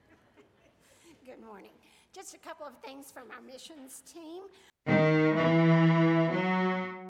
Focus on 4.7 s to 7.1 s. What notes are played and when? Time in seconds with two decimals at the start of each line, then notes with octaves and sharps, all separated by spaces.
4.87 D#3
5.35 E3
6.32 F#3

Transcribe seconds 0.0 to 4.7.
Good morning. Just a couple of things from our missions team.